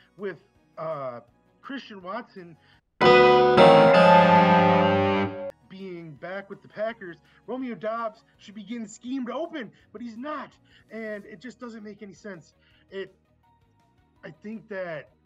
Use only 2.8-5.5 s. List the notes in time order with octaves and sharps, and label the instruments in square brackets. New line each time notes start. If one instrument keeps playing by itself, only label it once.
[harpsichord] D2 B3 [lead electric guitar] B4 [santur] F#5
[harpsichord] D#3 C4 [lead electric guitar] E3 A3 [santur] C#5 F5
[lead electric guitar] G2 A5 [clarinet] F3 [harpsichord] G#3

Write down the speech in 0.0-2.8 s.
With uh, Christian Watson